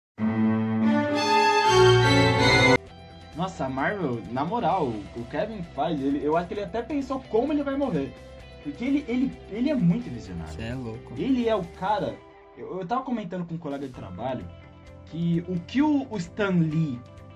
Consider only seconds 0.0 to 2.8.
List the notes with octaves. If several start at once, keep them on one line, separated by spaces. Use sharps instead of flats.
A2
D4
G#4 G#5 A5
A#1 F#4 F6 G6
F2 C4 C#4 A4 B6
A1 C3 B4 F#5 C7